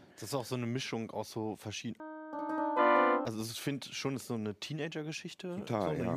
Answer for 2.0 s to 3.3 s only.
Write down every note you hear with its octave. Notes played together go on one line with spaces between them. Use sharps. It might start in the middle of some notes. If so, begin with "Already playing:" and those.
Already playing: D#4
D4
D#4
D#4
D4
B3 D4 F4 B4 D5
C4